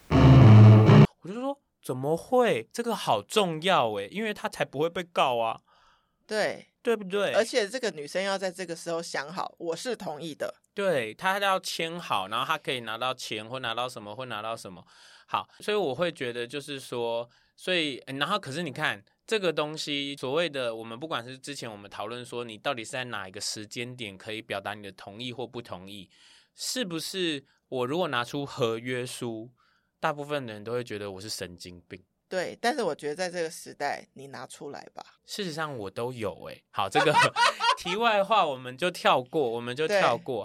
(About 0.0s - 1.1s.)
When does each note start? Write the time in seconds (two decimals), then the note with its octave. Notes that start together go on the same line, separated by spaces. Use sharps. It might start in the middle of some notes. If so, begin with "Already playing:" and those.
0.11 D2 C3
0.41 A2 G#3
0.86 A#2 D3 E3 G#3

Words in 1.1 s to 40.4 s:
我就说怎么会？这个好重要诶，因为他才不会被告啊。对。对不对？而且这个女生要在这个时候想好，我是同意的。对，她要签好，然后她可以拿到钱，或拿到什么，或拿到什么。好，所以我会觉得就是说，所以然后可是你看这个东西，所谓的我们不管是之前我们讨论说，你到底是在哪一个时间点可以表达你的同意或不同意，是不是？我如果拿出合约书，大部分的人都会觉得我是神经病。对，但是我觉得在这个时代，你拿出来吧。事实上，我都有诶。好，这个题外话我们就跳过，我们就跳过。